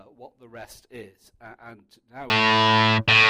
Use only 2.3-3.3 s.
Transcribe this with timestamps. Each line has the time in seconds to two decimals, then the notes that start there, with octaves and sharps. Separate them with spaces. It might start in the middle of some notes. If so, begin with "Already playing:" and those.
Already playing: A2
3.08 A2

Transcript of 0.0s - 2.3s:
what the rest is. Uh, and now,